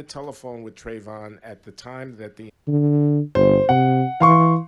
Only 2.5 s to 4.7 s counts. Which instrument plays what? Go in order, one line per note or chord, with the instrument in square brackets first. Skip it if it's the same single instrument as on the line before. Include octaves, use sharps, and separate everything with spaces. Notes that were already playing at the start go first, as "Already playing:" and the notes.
[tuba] D3
[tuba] G1 [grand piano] C5
[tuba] C3 [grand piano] F#5
[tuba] E3 [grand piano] F5 C6 C#6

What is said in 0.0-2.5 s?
telephone with Trayvon at the time that the